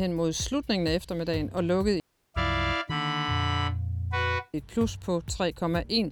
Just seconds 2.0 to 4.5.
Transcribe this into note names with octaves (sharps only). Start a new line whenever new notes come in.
C2 F#2 F3 E4 D5 F5
D3 D#3 A#3 B5
F2 A#2
F#4 B4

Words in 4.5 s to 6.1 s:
et plus på 3,1